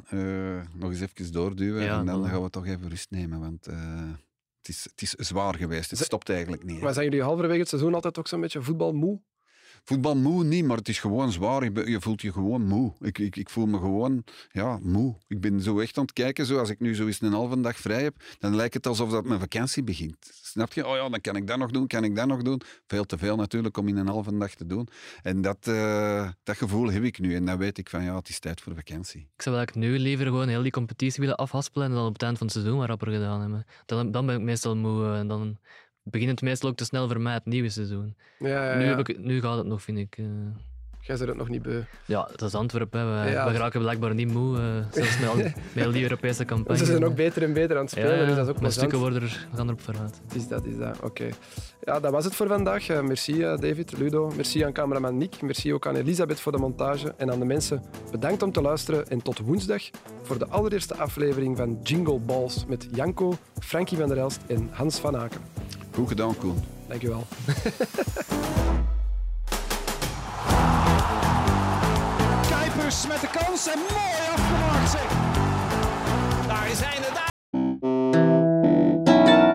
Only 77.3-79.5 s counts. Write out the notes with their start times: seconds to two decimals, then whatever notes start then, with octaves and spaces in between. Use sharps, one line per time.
77.53 C2
77.83 C3
78.13 E3
78.62 G1
79.06 B1 C#4 E4
79.26 A#4 F#5 A5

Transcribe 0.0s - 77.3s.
Eh, nog eens even doorduwen Ja, en dan dan- gaan we toch even rust nemen, want eh, het, is, het is zwaar geweest. Het stopt eigenlijk niet. hè. Maar zijn jullie halverwege het seizoen altijd ook zo'n beetje voetbalmoe? Voetbal moe niet, maar het is gewoon zwaar. Je, voelt je gewoon moe. Ik, ik, ik voel me gewoon ja, moe. Ik ben zo echt aan het kijken. Zo, als ik nu zo eens een halve dag vrij heb, dan lijkt het alsof dat mijn vakantie begint. Snap je? Oh ja, dan kan ik dat nog doen, kan ik dat nog doen. Veel te veel natuurlijk om in een halve dag te doen. En dat, eh, dat gevoel heb ik nu. En dan weet ik van ja, het is tijd voor vakantie. Ik zou eigenlijk nu liever gewoon heel die competitie willen afhaspelen en dan op het eind van het seizoen maar rapper gedaan hebben. Dan, dan ben ik meestal moe eh, en dan begint het meestal ook te snel voor mij het nieuwe seizoen. Ja, ja, Nu, heb ik, nu gaat het nog, vind ik. eh. Jij bent het nog niet beu. ja, dat is Antwerpen. We, Ja. we raken blijkbaar niet moe, eh, zelfs met, al, met die Europese campagne. Ze zijn ook beter en beter aan het spelen, Ja, dus dat is ook plezant. stukken worden er, gaan erop vooruit. Is dat, is dat. Oké. Ja, dat was het voor vandaag. Eh, merci David, Ludo. Merci aan cameraman Nick. Merci ook aan Elisabeth voor de montage. En aan de mensen, bedankt om te luisteren. En tot woensdag voor de allereerste aflevering van Jingle Balls met Janko, Frankie van der Elst en Hans van Aken. Goed gedaan, Koen. Dankjewel. Kuipers met de kans en mooi afgemaakt zeg. Daar hij de